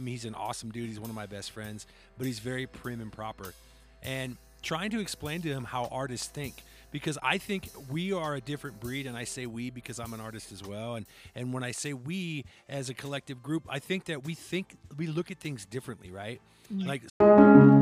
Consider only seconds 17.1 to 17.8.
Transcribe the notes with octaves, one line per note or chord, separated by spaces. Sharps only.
G#3
C#4
C#3